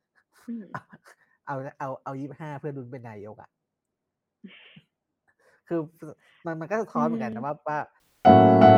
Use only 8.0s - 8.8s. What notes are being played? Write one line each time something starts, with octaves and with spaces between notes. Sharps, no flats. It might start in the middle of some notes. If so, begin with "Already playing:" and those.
A2 F#3 A#3 C#4 E5 F#5
A2 E5 F#5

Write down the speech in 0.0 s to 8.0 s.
อืมเอาเอาเอายี่ห้าเพื่อดุนเป็นนายกอะคือมันมันก็สะท้อนเหมือนกันอืนะมว่าว่า